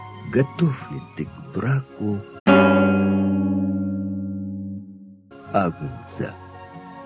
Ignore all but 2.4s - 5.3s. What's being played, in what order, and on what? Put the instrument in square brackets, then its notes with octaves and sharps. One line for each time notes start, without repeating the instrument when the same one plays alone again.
[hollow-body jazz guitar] G2 C#4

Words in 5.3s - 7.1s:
Агнца?